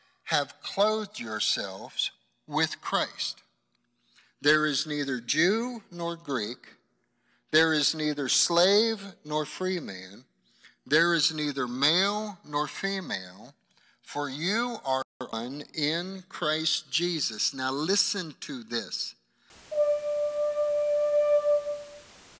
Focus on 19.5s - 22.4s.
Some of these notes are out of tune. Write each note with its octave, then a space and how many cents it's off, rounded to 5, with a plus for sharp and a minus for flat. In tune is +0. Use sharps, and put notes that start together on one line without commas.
D5 +10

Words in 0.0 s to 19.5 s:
have clothed yourselves with Christ. There is neither Jew nor Greek, there is neither slave nor free man, there is neither male nor female, for you are one in Christ Jesus. Now listen to this.